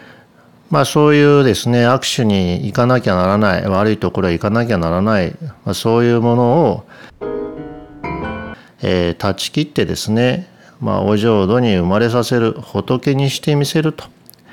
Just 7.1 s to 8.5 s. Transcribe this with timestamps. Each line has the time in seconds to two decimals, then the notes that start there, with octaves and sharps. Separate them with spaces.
7.21 C3 G#3 B3 D#4 G#4 A#4
7.57 D3
8.03 C#2 E3 F#3 B5 C7 D7
8.21 F1 A3 C5 G5 F#6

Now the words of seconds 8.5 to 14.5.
えー、断ち切ってですねまあ、お浄土に生まれさせる仏にしてみせると、